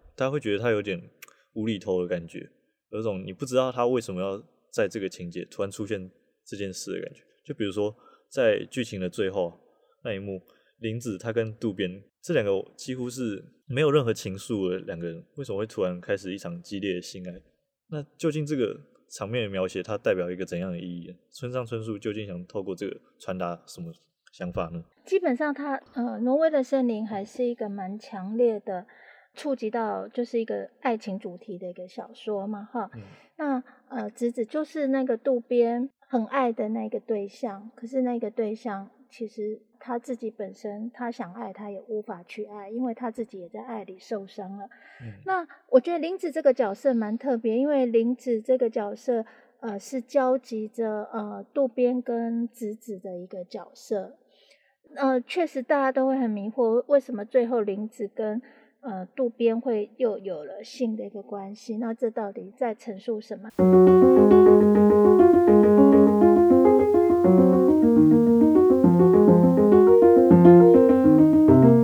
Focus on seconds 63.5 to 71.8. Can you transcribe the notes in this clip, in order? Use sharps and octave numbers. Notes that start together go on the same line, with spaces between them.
F#3
F#4
F#4
C4
G#3
F#4
G#3
G#3
G#3
G#3
F#4
F4
F4
G#3
G#3
C#4
G#3
G#3
F4
F4
C4
G#4
G#4
F4
F4
F#3
C4
F#4
D#4
A#3
D#3
A#3
A#3
D#4
F#4
C4
F3
F#4
G#3
F3
C4
G#3
F#4
A#4
F4
C4
F3
F4
A#4
C4
C4
D#3
D#4
D#4
C3
A#3